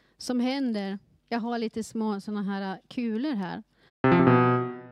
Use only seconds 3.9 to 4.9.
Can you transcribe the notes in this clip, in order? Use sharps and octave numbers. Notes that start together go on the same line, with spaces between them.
C3
F3
C3
B2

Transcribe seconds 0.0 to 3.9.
som händer. Jag har lite små sådana här äh, kulor här.